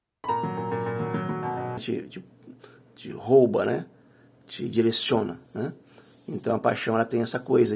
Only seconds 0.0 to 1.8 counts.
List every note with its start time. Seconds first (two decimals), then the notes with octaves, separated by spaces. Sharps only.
0.24 B5
0.28 A#2 A#5
0.43 F#3
0.57 A#2
0.71 A#2
0.86 A#2
1.00 F#3
1.14 F#3
1.29 F#3
1.43 B2
1.57 B2